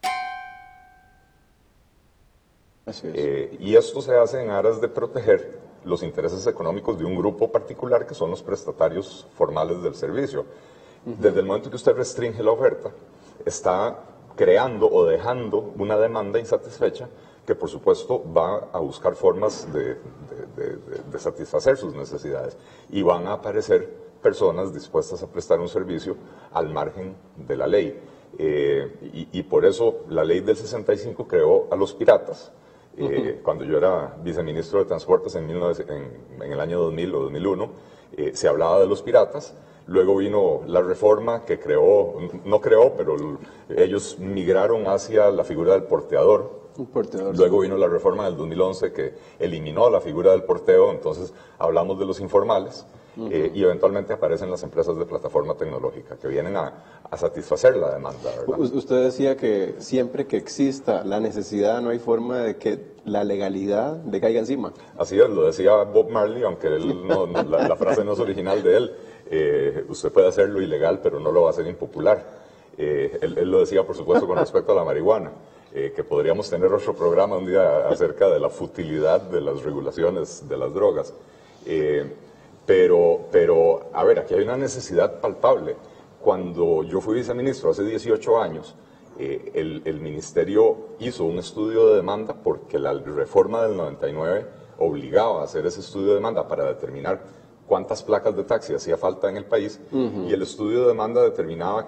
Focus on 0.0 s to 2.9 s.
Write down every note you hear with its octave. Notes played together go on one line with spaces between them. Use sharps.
F#5 G5 C6